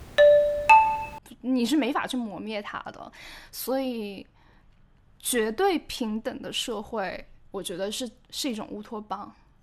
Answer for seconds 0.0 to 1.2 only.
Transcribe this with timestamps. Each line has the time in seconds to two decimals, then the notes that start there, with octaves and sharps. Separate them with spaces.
0.18 D5
0.69 A5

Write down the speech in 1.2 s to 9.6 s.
你是没法去磨灭它的。所以，绝对平等的社会，我觉得是是一种乌托邦，